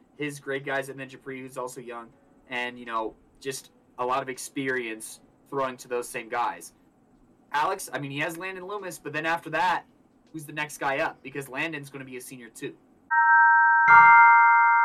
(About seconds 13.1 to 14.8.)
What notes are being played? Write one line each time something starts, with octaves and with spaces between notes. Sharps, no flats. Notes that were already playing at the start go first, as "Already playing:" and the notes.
Already playing: A#5 E6 G6 A#6
A#5 D6 F6 C7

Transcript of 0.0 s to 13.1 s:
his great guys, and then Japri, who's also young, and you know, just a lot of experience throwing to those same guys. Alex, I mean, he has Landon Loomis, but then after that, who's the next guy up? Because Landon's going to be a senior too.